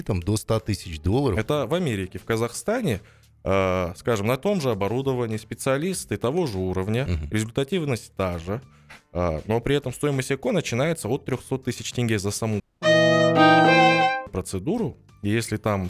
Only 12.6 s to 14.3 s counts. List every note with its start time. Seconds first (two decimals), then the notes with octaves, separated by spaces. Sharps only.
12.84 A#2 E3 D#5
13.36 D#4 G5
13.66 C5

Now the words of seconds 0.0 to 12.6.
там, до 100 тысяч долларов. Это в Америке. В Казахстане, э, скажем, на том же оборудовании специалисты того же уровня, Мгм. результативность та же, э, но при этом стоимость ЭКО начинается от 300 тысяч тенге за саму